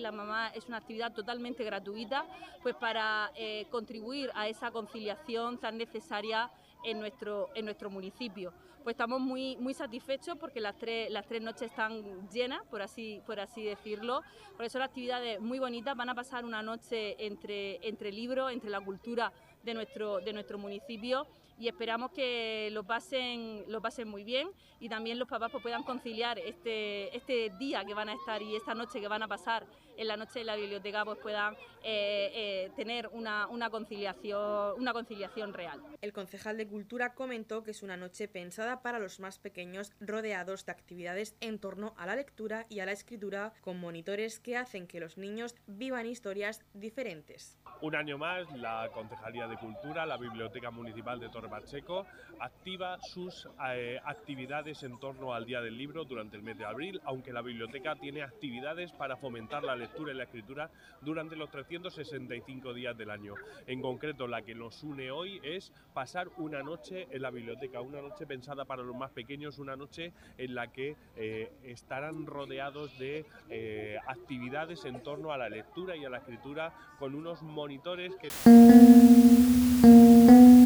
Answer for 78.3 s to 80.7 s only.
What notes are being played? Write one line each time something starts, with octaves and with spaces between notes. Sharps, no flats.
A#3
B3
A#3
B3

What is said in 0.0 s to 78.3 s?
y las mamás es una actividad totalmente gratuita pues para eh, contribuir a esa conciliación tan necesaria en nuestro, en nuestro municipio. Pues estamos muy, muy satisfechos porque las tres, las tres noches están llenas, por así, por así decirlo, porque son actividades muy bonitas, van a pasar una noche entre, entre libros, entre la cultura de nuestro, de nuestro municipio y esperamos que lo pasen, lo pasen muy bien y también los papás pues, puedan conciliar este, este día que van a estar y esta noche que van a pasar en la noche de la biblioteca pues puedan eh, eh, tener una, una, conciliación, una conciliación real. El concejal de Cultura comentó que es una noche pensada para los más pequeños rodeados de actividades en torno a la lectura y a la escritura con monitores que hacen que los niños vivan historias diferentes. Un año más, la Concejalía de Cultura, la Biblioteca Municipal de Torre Pacheco, activa sus eh, actividades en torno al Día del Libro durante el mes de abril, aunque la biblioteca tiene actividades para fomentar la lectura y la escritura durante los 365 días del año. En concreto, la que nos une hoy es pasar una noche en la biblioteca, una noche pensada para los más pequeños, una noche en la que eh, estarán rodeados de eh, actividades en torno a la lectura y a la escritura con unos monitores que